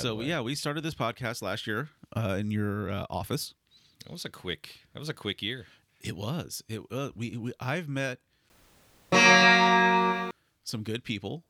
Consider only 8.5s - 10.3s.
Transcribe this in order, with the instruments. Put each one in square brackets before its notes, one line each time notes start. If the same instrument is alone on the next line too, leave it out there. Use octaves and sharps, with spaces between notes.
[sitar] F#3 A#3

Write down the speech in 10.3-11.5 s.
some good people.